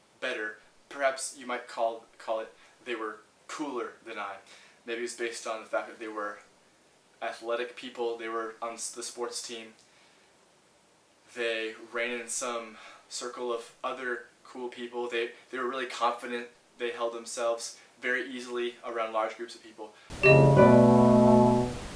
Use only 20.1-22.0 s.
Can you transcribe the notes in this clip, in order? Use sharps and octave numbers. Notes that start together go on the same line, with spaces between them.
F2 A2 C#3 G4 D5 D#5
B2 A3 B4 D5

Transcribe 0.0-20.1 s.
better. Perhaps you might call call it they were cooler than I. Maybe it's based on the fact that they were athletic people. They were on the sports team. They ran in some circle of other cool people. They they were really confident. They held themselves very easily around large groups of people.